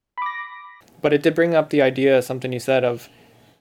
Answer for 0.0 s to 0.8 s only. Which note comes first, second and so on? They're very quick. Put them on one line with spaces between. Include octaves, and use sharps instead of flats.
B5 D6 A#6